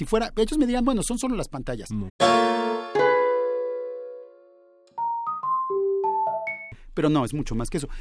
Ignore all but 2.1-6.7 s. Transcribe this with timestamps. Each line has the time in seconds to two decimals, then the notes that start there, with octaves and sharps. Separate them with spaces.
2.20 A3 A#3 F4 A4 C#5
2.95 G#4 B4
4.98 A#5
5.27 D#6
5.43 C6
5.70 G4
6.04 A5
6.27 E5
6.47 C#7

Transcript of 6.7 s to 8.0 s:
pero no, es mucho más que eso.